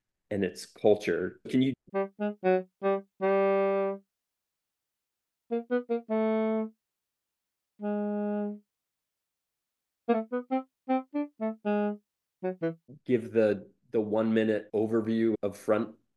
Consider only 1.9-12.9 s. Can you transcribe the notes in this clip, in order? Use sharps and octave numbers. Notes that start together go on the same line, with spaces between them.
G3
G#3
F#3
G3
G3
A#3
B3
A#3
A3
G#3
A#3
A3
B3
C4
C4
D4
A3
G#3
F#3
E3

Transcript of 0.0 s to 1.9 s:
and its culture. Can you